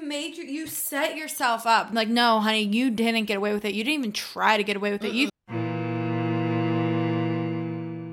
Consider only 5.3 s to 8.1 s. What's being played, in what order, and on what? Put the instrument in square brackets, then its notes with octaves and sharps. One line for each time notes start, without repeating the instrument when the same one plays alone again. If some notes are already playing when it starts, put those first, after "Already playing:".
[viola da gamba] A#2 E3